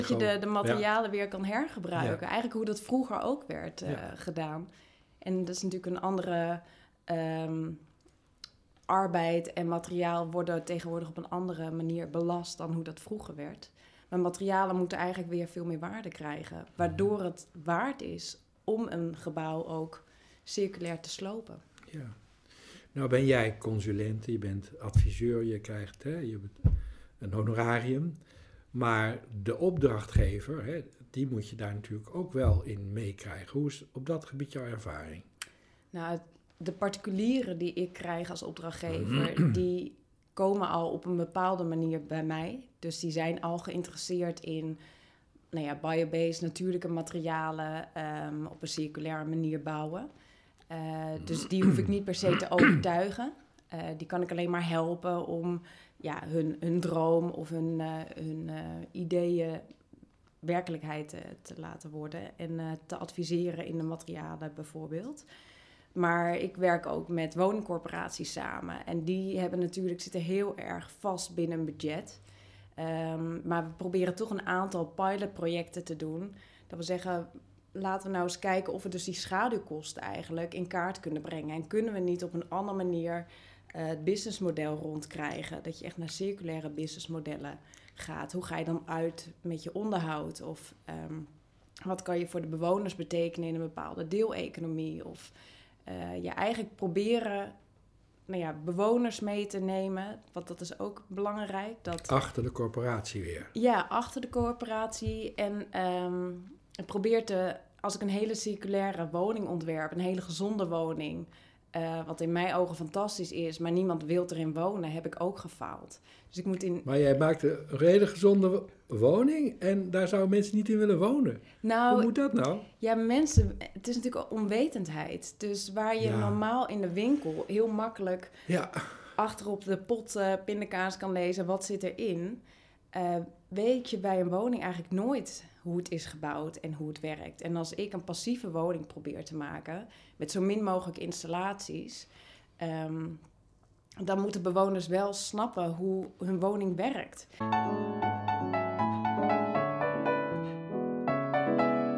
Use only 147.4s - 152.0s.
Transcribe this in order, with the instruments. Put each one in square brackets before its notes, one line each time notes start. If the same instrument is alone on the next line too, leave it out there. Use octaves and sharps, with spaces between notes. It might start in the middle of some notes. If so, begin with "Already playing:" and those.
Already playing: [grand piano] A2 [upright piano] A4 C#5
[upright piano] F#5 A5
[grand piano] G#3 D4 F#4
[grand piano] G#2 [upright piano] F#5 A5
[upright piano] F#5 A5
[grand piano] F#3 C#4
[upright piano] E5 G#5
[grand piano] A2 [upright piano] G#5 B5
[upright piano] F#5 A5
[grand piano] G#3 D4
[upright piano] F#5
E5 G#5
[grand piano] D3 [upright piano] C#5 E5
[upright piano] B4 D5
[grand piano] A3 C#4 E4
[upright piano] B4 D5
[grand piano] E3
G#3 B3 F#4
[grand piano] C#3 [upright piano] C#5 E5
[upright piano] D5 F#5
[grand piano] G#3 B3 E4
[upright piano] E5 G#5